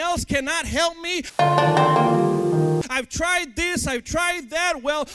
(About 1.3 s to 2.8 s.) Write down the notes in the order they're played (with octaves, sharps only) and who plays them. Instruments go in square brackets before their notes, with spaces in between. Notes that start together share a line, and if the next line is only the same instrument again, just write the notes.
[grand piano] D3 [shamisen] F4
[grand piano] F3 [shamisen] D4
[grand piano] D#3
[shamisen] C4
A#3
[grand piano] F3
G3
F3
D#3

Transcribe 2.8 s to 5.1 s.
I've tried this, I've tried that. Well,